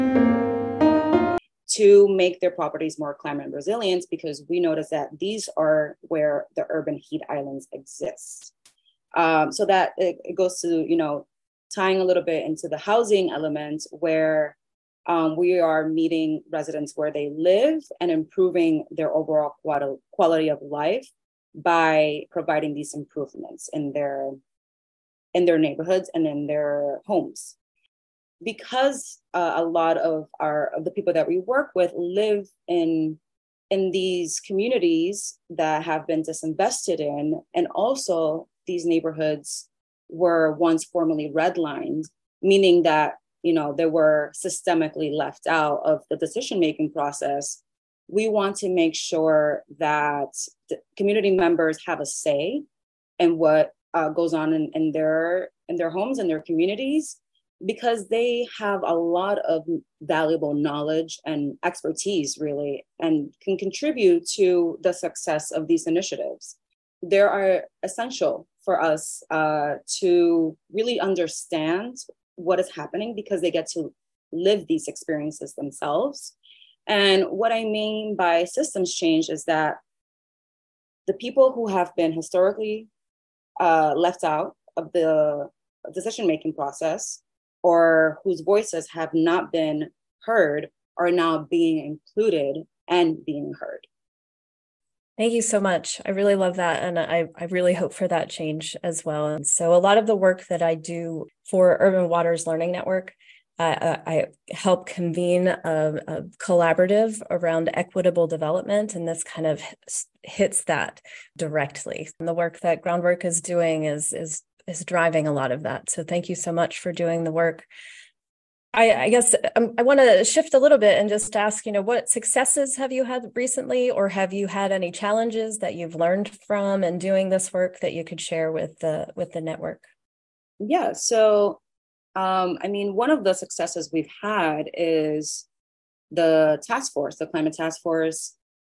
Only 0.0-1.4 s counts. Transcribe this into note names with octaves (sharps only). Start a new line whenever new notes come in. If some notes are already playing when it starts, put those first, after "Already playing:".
Already playing: C4
A#3
D#4
F4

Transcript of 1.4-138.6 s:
to make their properties more climate resilient because we notice that these are where the urban heat islands exist. Um, so that it, it, goes to, you know, tying a little bit into the housing element where um, we are meeting residents where they live and improving their overall quality of life by providing these improvements in their in their neighborhoods and in their homes because uh, a lot of our of the people that we work with live in in these communities that have been disinvested in and also these neighborhoods were once formerly redlined, meaning that you know they were systemically left out of the decision making process. We want to make sure that community members have a say in what uh, goes on in, in their in their homes and their communities because they have a lot of valuable knowledge and expertise really and can contribute to the success of these initiatives they are essential for us uh, to really understand what is happening because they get to live these experiences themselves. And what I mean by systems change is that the people who have been historically uh, left out of the decision making process or whose voices have not been heard are now being included and being heard. Thank you so much. I really love that. And I, I really hope for that change as well. And so, a lot of the work that I do for Urban Waters Learning Network, I help convene a, a, collaborative around equitable development, and this kind of hits that directly. And the work that Groundwork is doing is is is driving a lot of that. So, thank you so much for doing the work. I, I guess um, I want to shift a little bit and just ask, you know, what successes have you had recently, or have you had any challenges that you've learned from in doing this work that you could share with the with the network? Yeah. So, um, I mean, one of the successes we've had is the task force, the climate task force,